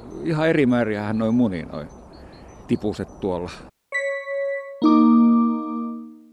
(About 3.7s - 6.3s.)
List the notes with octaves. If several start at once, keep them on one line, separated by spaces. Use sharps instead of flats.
C#5 B6
A#3 D#4 D6